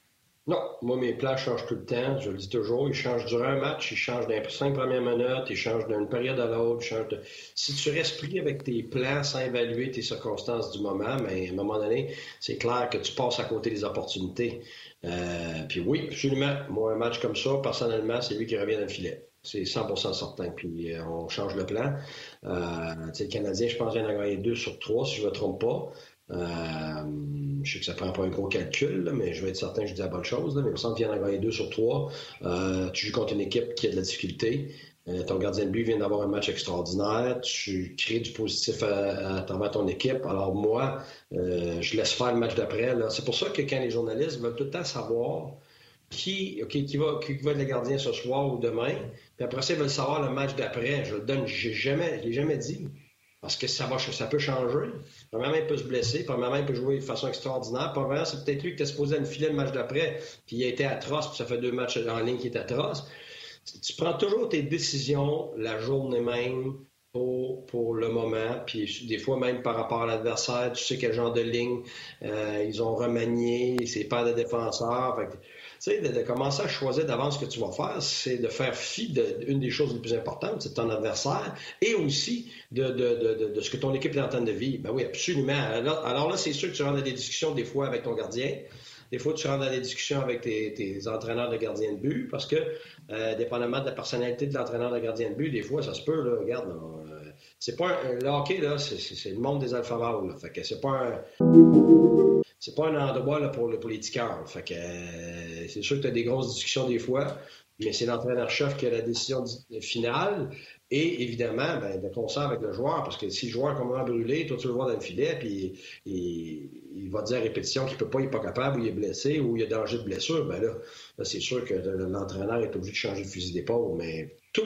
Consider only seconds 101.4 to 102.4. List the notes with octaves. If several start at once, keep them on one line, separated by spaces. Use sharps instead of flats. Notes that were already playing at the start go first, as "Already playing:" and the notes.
Already playing: E3 G3 B3
E4
D#3 G3 A#3 D#4
E4
F4
G4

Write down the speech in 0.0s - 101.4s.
Non, moi, mes plans changent tout le temps. Je le dis toujours. Ils changent durant un match, ils changent dans les cinq premières minutes, ils changent d'une période à l'autre. Si tu restes pris avec tes plans sans évaluer tes circonstances du moment, mais à un moment donné, c'est clair que tu passes à côté des opportunités. Euh, puis oui, absolument. Moi, un match comme ça, personnellement, c'est lui qui revient dans le filet. C'est 100% certain. Puis euh, on change le plan. Euh, le Canadien, je pense qu'il en a gagné deux sur trois, si je ne me trompe pas. Euh, je sais que ça prend pas un gros calcul, mais je vais être certain que je dis la bonne chose. mais il me semble qu'il y sur trois. Euh, tu joues contre une équipe qui a de la difficulté. Euh, ton gardien de but vient d'avoir un match extraordinaire. Tu crées du positif à, ton équipe. Alors moi, je laisse faire le match d'après. C'est pour ça que quand les journalistes veulent tout le temps savoir qui, qui, va, qui va être le gardien ce soir ou demain, puis après ça, ils veulent savoir le match d'après. Je le donne, j'ai jamais, l'ai jamais dit. Parce que ça, va, ça peut changer. Premièrement, il peut se blesser. Premièrement, il peut jouer de façon extraordinaire. Premièrement, c'est peut-être lui qui était supposé à une filer le match d'après, puis il a été atroce, puis ça fait deux matchs en ligne qui est atroce. Tu prends toujours tes décisions la journée même pour, pour le moment, puis des fois même par rapport à l'adversaire, tu sais quel genre de ligne euh, ils ont remanié, c'est pas de défenseurs. Sais, de, commencer à choisir d'avance ce que tu vas faire, c'est de faire fi d'une des choses les plus importantes, c'est ton adversaire, et aussi de, de, de, ce que ton équipe est en train de vivre. Ben oui, absolument. Alors, là, c'est sûr que tu rentres dans des discussions des fois avec ton gardien. Des fois, tu rentres dans des discussions avec tes, tes entraîneurs de gardien de but parce que, euh, dépendamment de la personnalité de l'entraîneur de gardien de but, des fois, ça se peut, là, regarde, euh, c'est pas un, le hockey, là, c'est le monde des alphavales, Fait que c'est pas un,